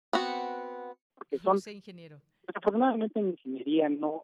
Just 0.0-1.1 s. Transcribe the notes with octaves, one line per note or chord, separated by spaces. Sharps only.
B3 C4 F#4